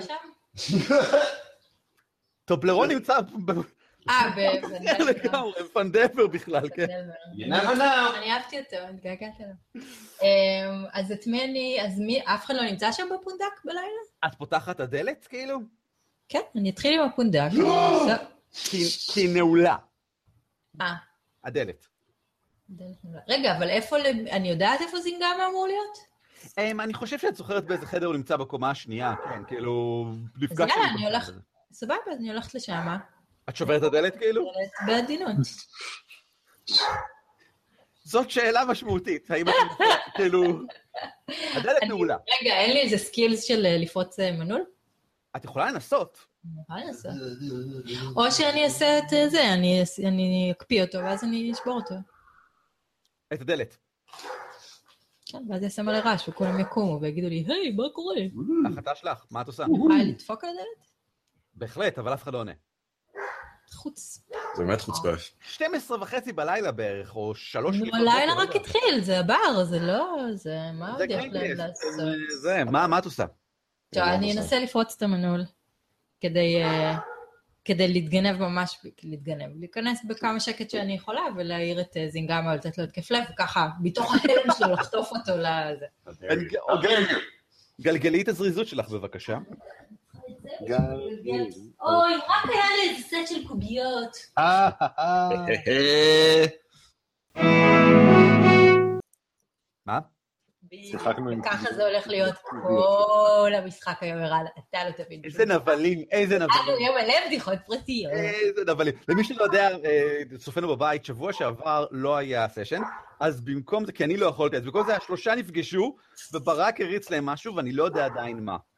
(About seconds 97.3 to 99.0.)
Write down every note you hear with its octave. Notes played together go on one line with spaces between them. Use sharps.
A2 E3 G#3 B3 E4
F#4
F#4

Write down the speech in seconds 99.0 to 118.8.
מה? שיחקנו עם ככה זה הולך להיות כל המשחק היום, ערן, אתה לא תבין. איזה נבלים, איזה נבלים. יהיה מלא בדיחות פרטיות. איזה נבלים. למי שלא יודע, צופינו בבית, שבוע שעבר לא היה סשן, אז במקום זה, כי אני לא יכולתי, אז במקום זה השלושה נפגשו, וברק הריץ להם משהו, ואני לא יודע עדיין מה.